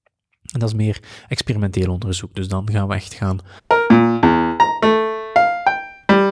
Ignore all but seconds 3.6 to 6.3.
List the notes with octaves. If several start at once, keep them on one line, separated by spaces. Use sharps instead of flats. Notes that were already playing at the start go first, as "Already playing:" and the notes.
A#4
A#2
E2
A#5
A3
F5
G5
G3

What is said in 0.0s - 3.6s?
En dat is meer experimenteel onderzoek. Dus dan gaan we echt gaan